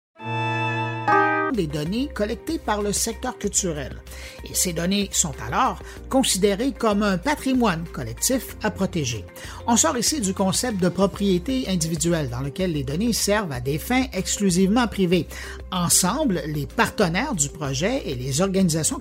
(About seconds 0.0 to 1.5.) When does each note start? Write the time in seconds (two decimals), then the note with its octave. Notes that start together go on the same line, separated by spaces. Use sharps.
0.21 A#2 E4 A5
1.08 D#4 G4 G#5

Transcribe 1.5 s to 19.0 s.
des données collectées par le secteur culturel. Et ces données sont alors considérées comme un patrimoine collectif à protéger. On sort ici du concept de propriété individuelle dans lequel les données servent à des fins exclusivement privées. Ensemble, les partenaires du projet et les organisations